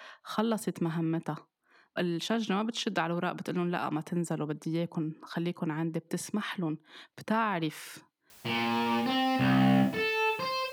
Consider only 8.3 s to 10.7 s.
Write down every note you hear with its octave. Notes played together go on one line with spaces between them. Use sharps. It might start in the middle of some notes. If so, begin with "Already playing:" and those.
A#2
C4
C2
A4
C5